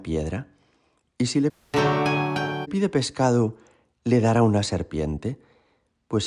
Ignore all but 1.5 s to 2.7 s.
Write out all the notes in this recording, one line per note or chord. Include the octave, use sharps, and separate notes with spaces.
D3 F#3 A3 G5
G#5
G5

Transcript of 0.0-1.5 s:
piedra, y si le